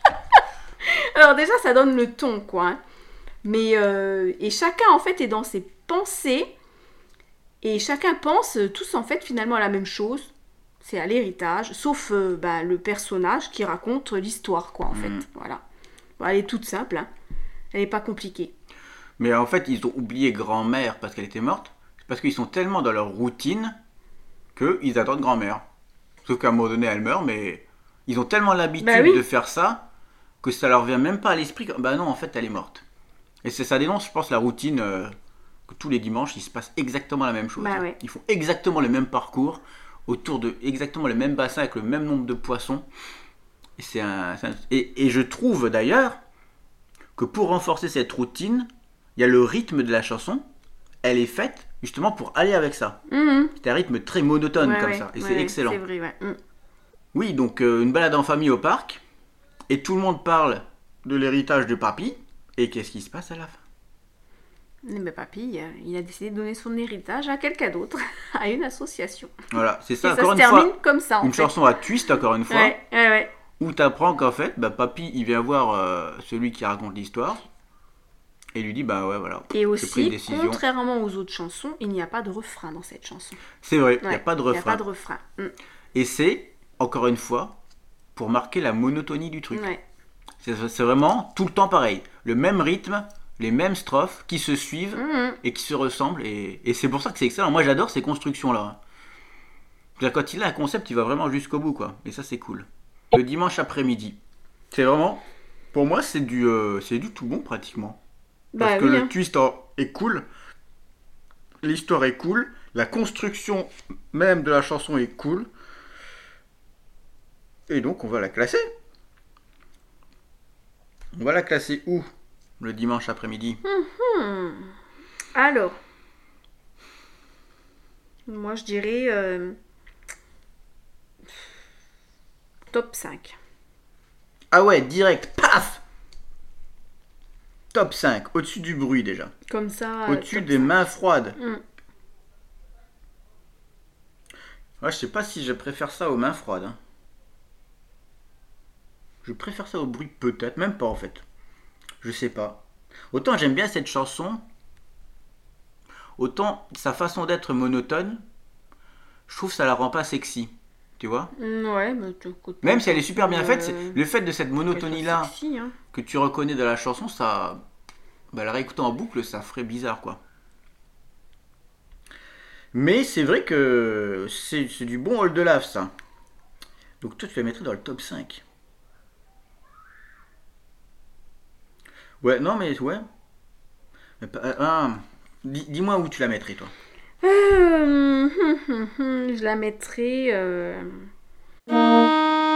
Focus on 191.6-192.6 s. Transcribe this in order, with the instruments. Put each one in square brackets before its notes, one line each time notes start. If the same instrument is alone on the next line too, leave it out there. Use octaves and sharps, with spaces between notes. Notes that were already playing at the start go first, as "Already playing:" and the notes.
[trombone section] A#3 [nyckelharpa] D#4